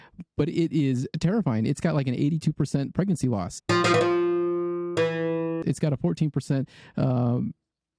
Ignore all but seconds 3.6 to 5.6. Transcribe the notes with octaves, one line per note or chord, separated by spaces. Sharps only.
F3
F3
E3
F3
E3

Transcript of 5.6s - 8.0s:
It's got a fourteen percent um,